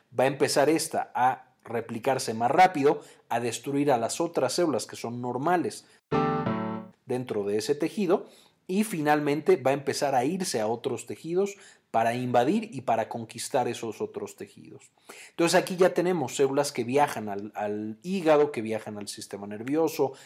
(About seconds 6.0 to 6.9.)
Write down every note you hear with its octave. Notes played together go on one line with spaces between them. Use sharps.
E2 D3 A3 D4 G4
A2 F#3 A3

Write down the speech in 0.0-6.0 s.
va a empezar esta a replicarse más rápido, a destruir a las otras células que son normales